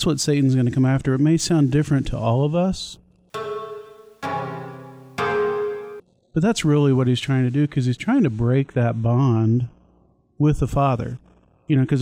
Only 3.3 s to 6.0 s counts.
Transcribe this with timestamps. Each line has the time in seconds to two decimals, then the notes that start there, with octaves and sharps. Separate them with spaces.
3.34 A3
4.23 C3 E3 C#4
5.18 A#3 G#4 A4 C5 G5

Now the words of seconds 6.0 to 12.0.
but that's really what he's trying to do because he's trying to break that bond with the Father you know, because